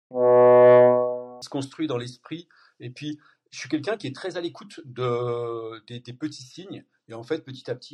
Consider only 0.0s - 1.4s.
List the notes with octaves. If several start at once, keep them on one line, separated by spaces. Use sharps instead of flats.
B2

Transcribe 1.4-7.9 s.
se construit dans l'esprit. Et puis, je suis quelqu'un qui est très à l'écoute de, des, petits signes. Et en fait, petit à petit,